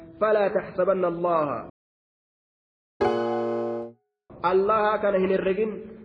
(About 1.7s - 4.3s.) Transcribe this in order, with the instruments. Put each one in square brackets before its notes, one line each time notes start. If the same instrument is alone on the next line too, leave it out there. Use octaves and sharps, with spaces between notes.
[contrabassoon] A#2 [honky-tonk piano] G#4 F#5